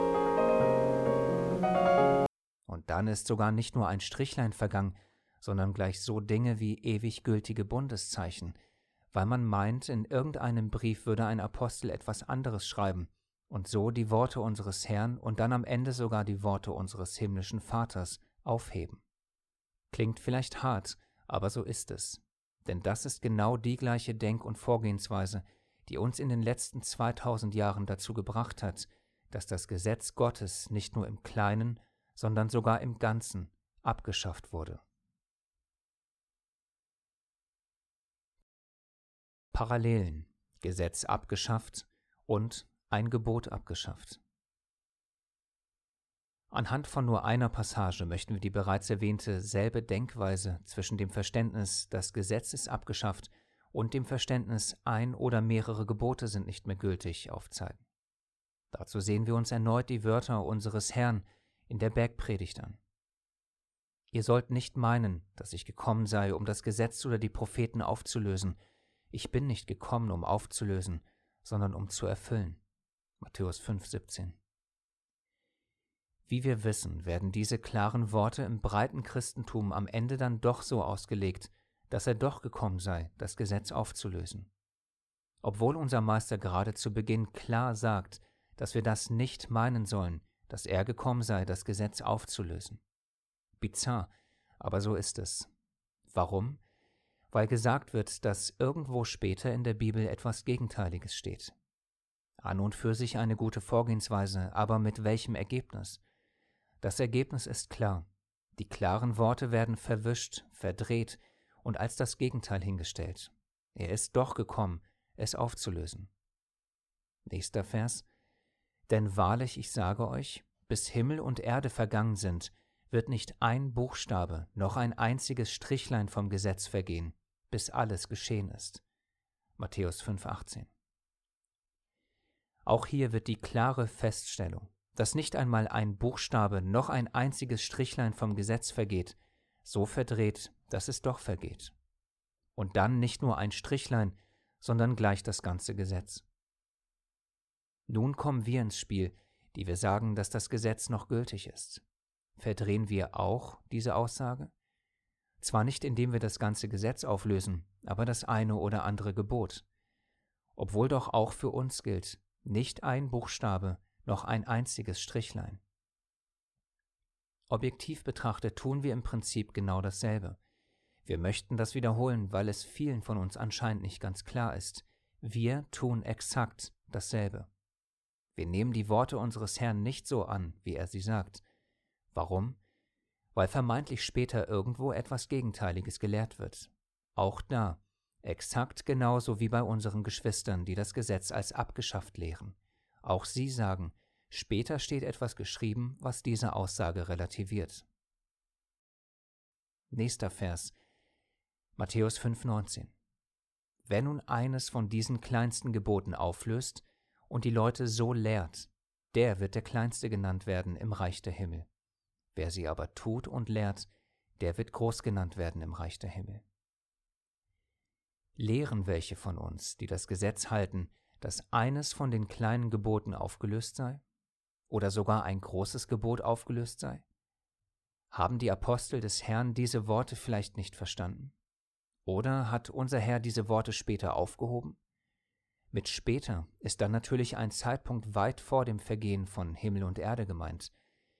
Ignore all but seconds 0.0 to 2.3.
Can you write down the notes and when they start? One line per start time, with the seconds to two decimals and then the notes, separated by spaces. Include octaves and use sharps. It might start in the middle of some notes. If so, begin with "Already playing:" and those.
Already playing: F3 C#4 G#4 A#4 C5
0.14 C#4 G#4
0.26 A#4
0.37 A#3 C5 D#5
0.49 C5 D#5
0.60 C3 A#4
0.83 C#4
1.05 C3 A#4 C#5
1.28 F3
1.51 F#3
1.63 D#5 F#5
1.74 F#3 C#5 F5
1.85 C#5 F5
1.97 C#3 G#4